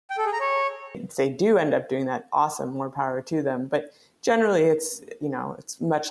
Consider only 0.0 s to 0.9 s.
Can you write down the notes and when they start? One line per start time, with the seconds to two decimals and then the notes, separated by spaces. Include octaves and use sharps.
0.10 G5
0.18 A4
0.25 G#4
0.33 A#5
0.40 C#5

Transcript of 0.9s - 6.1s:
if they do end up doing that, awesome, more power to them. But generally it's you know, it's much